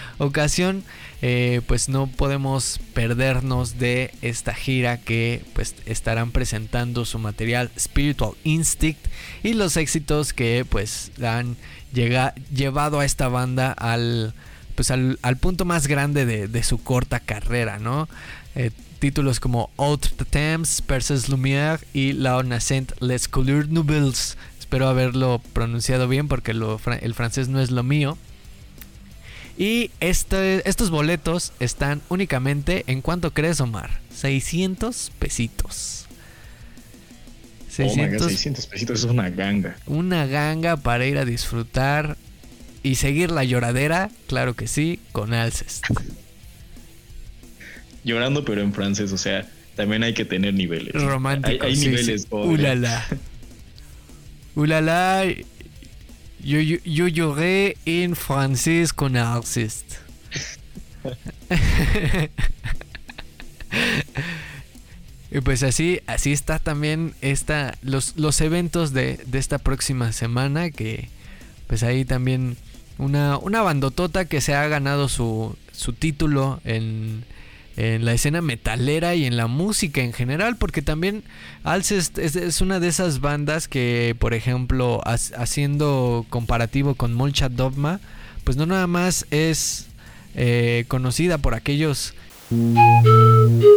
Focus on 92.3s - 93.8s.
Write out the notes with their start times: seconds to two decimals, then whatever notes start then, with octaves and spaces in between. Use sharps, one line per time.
92.51 A#2
92.75 G#5
93.03 A4
93.61 G#4